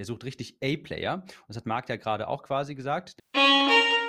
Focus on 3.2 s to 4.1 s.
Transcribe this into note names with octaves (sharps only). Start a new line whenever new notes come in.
C#4
A#4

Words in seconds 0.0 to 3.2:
Ihr sucht richtig A-Player. Und das hat Marc ja gerade auch quasi gesagt.